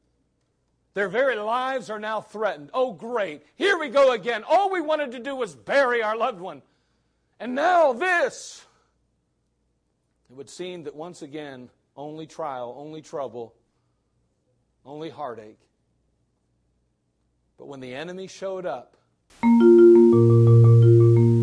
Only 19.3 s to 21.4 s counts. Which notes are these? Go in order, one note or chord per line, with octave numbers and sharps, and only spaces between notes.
A#3
F4
F4
A#3
A#2
A#2
A#2
A#2
F4
A#2
A#3